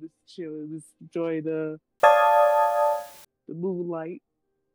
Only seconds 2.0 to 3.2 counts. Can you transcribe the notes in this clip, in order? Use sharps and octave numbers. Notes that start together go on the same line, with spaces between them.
C#5 D5 F5 A5 D#6 G#6